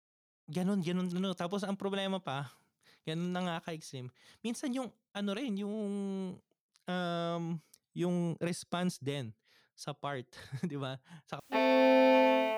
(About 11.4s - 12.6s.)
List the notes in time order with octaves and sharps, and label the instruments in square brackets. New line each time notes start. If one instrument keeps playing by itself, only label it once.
[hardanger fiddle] A3 [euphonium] C4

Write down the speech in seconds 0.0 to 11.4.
Ganon, ganon, ano. Tapos ang problema pa, ganun na nga ka-extreme. Minsan yung ano rin, yung um, yung response din sa part, 'di ba? Sa